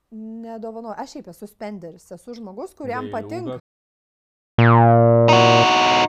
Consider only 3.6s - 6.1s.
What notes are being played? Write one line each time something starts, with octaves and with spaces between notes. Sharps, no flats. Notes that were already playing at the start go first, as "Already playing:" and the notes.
A#2
D#4 F#4